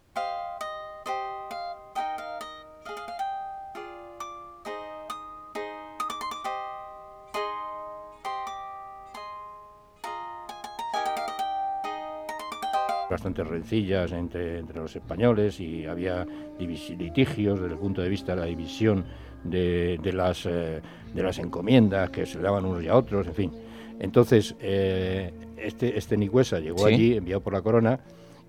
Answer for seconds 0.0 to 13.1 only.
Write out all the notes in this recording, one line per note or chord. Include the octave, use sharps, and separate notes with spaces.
G4 C5 D#5 F5
D#5
G4 C5 D#5
F5
D#4 G4 A#4 D#5 G5
F5
D#5
G#4 D#5 F5
F5
F5
G5
F4 G#4 D5
D6
D#4 G#4 C5 D#5
D#6
D#4 G#4 C5
D#6
D6
C6
D6
G4 C5 D#5
D#4 G#4 D#5 C6
G4 C5 D#5 C6
D6
G#4 D#5 C6
F4 G#4 D#5 A#5
G#5
G#5
A#5
D#4 G4 A#4 D#5 G#5
G5
F5
D#5
G5
D#4 G#4 D#5
A#5
C6
D6
G5
G4 C5 D#5 G5
F5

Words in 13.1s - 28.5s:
bastantes rencillas entre, los españoles y había litigios desde el punto de vista de la división de, las, eh, de las encomiendas que se le daban unos y a otros, en fin. Entonces, eh, este, este Nicuesa llegó allí, enviado por la corona,